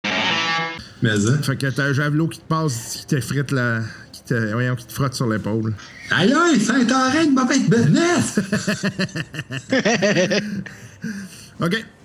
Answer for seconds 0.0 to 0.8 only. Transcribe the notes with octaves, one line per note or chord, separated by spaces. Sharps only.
G#2
F#2
A2
F#3
E3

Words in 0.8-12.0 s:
Mais hein? Fait que t'as un javelot qui te passe, qui t'effrite la. Qui te, voyons, qui te frotte sur l'épaule. Aïe aïe, Saint-Henri de mauvaise business! OK.